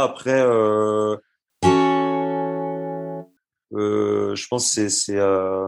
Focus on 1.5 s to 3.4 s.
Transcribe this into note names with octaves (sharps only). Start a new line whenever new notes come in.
E3 C#4 F#4 A4 C#5